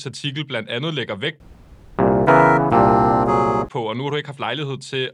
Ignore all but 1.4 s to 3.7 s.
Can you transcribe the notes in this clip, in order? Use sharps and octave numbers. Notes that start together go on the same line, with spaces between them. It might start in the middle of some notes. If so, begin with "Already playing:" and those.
C2 A#2
C#3 E3 B3 A#4 E5
C2 A#2 C4 D4
F#3 G#4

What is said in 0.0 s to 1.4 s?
artikel blandt andet lægger vægt